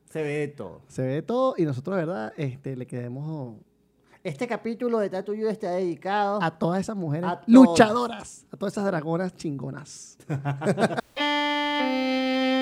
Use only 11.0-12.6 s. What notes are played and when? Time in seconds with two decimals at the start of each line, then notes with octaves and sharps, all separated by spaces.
11.17 D4
11.79 C4